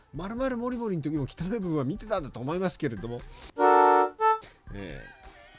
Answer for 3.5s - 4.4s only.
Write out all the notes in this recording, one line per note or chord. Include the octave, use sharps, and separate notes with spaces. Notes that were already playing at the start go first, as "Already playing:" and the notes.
D4 F#4 A4 A#4
A4